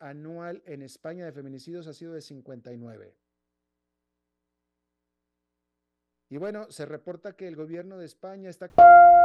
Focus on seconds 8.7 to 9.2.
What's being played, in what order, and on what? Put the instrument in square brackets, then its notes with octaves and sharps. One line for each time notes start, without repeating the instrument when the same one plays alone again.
[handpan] F5